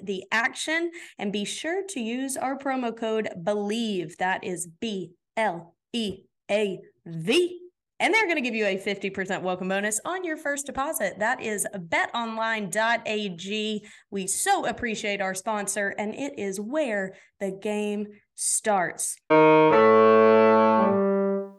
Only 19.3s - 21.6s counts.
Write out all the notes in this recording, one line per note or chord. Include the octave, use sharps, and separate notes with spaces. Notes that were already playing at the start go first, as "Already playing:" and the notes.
Already playing: D#3 D#4
A2 A3
G3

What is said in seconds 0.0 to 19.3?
the action and be sure to use our promo code BLEAV. That is B L E A V and they're going to give you a 50% welcome bonus on your first deposit. That is betonline.ag. We so appreciate our sponsor, and it is where the game starts.